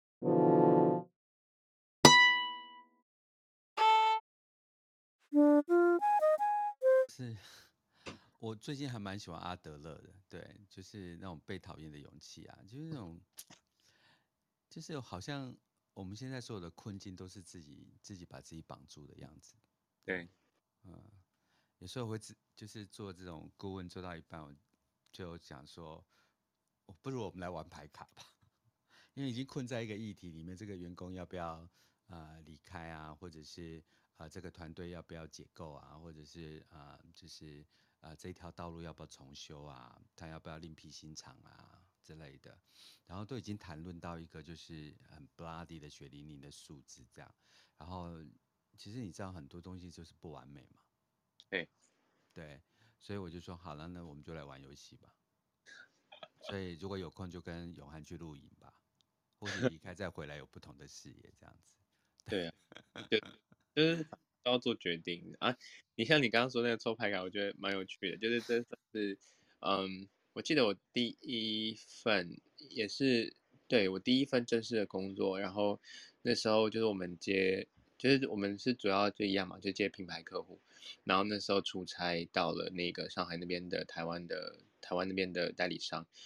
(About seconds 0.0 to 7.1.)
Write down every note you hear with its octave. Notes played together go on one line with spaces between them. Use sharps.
B2 D3 E3 F3
B5
A4
D4
F4
G#5
D#5
G#5
C5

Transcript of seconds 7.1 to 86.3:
是，我最近还蛮喜欢阿德勒的，对，就是那种被讨厌的勇气啊，就是那种，就是好像我们现在所有的困境都是自己自己把自己绑住的样子。对，嗯，有时候我会自就是做这种顾问做到一半，我就讲说，不如我们来玩牌卡吧。因为已经困在一个议题里面，这个员工要不要啊、呃、离开啊，或者是啊、呃、这个团队要不要解构啊，或者是啊、呃、就是啊、呃、这条道路要不要重修啊，他要不要另辟新场啊之类的，然后都已经谈论到一个就是很 bloody 的血淋淋的数字这样，然后其实你知道很多东西就是不完美嘛，对。对，所以我就说好了，那我们就来玩游戏吧，所以如果有空就跟永汉去露营吧。或者离开再回来有不同的事业，这样子。对啊，就就是都要做决定啊。你像你刚刚说那个抽牌卡，我觉得蛮有趣的。就是这是，嗯，我记得我第一份也是对我第一份正式的工作，然后那时候就是我们接。就是我们是主要就一样嘛，就接品牌客户，然后那时候出差到了那个上海那边的台湾的台湾那边的代理商，